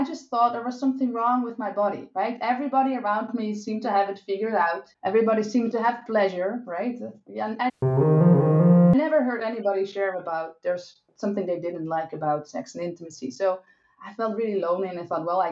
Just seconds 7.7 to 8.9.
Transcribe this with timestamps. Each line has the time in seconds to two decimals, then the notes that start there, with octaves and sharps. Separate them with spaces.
7.82 C3
7.97 C#3
8.01 D#3
8.21 F3
8.33 C#3
8.40 D#3
8.60 F3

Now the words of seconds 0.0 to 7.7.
just thought there was something wrong with my body, right? Everybody around me seemed to have it figured out. Everybody seemed to have pleasure, right? I